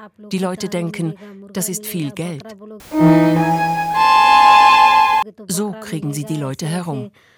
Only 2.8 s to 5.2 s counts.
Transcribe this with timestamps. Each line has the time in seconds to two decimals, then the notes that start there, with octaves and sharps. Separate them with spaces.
2.94 E3 D#4
3.38 G#5
3.94 G#5 A5 C6